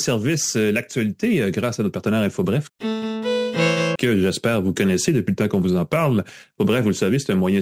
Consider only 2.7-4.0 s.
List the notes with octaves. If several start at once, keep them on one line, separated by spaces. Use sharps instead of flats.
A3
B4
E3 C5 C#5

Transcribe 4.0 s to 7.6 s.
que j'espère vous connaissez depuis le temps qu'on vous en parle. InfoBref, vous le savez, c'est un moyen